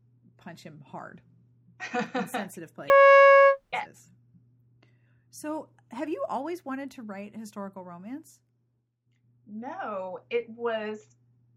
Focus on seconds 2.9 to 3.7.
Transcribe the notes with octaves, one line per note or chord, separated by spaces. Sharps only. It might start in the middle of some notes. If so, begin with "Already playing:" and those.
Already playing: C#5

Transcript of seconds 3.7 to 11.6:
Yes. So, have you always wanted to write historical romance? No, it was